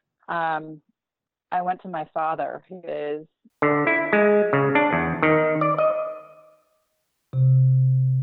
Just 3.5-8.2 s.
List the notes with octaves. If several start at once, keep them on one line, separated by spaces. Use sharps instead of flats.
D3
E4
G#3
C#3
D4
E2
D#3
D5
D#5
C3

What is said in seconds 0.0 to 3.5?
um, I went to my father, who is